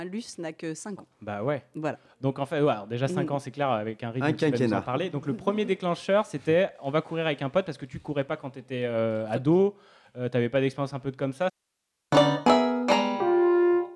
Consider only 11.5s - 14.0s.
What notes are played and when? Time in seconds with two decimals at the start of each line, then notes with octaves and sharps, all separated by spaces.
12.12 D3 B3 C#4 D#4 D5
12.46 B3 G#4 A#4 E5
12.88 G3 G#3 A#5
13.20 F4 G4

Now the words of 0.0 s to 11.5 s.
Hein. Luce n'a que 5 ans. bah ouais. Voilà. Donc en fait, ouais, alors déjà 5 Mm. ans, c'est clair, avec un rythme Un quinquennat. parler. Donc le premier déclencheur, c'était on va courir avec un pote parce que tu courais pas quand tu étais ado, euh, t'avais pas d'expérience un peu de comme ça.